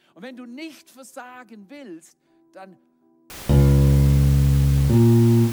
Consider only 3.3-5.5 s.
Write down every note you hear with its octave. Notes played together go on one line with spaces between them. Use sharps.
C#2
A#2